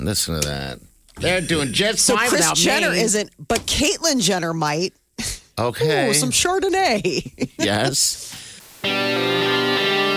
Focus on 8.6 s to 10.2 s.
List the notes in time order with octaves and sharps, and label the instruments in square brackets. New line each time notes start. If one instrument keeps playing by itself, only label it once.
[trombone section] B2 B3 D4 G4 [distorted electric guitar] G3
[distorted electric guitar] F3
G3
F3
[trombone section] D3 G#3 D4 G4 [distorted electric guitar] G3